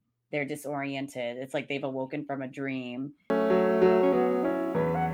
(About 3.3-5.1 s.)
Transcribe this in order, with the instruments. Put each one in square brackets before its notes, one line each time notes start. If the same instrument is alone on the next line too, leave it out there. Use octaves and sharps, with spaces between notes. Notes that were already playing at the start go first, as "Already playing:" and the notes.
Already playing: [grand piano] F#3 C#4 [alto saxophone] A3
[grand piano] F#3
F#3
[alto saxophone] C#4
[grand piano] F#3 [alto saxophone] B3
[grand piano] C#4 [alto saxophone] E4
[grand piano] E2 [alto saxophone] B4
[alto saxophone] F#5